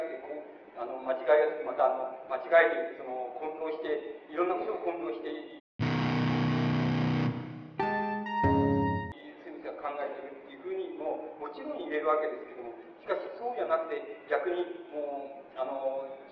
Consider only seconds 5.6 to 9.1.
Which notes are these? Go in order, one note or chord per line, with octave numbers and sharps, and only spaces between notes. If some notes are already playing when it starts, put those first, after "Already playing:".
B2 D#3
G#3 G4 A5
A#5
F2 G#2 C#3